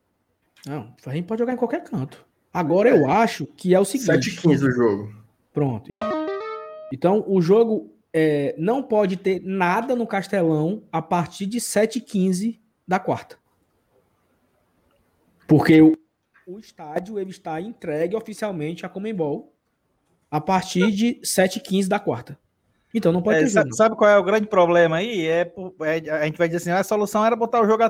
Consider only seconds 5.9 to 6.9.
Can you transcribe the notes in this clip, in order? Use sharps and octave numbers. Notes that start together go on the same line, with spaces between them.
A3 D#5
F#4
D#4
G4
A4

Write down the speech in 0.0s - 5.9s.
Não, o Ferrinho pode jogar em qualquer canto. Agora eu acho que é o seguinte. 7 15 o jogo. Pronto.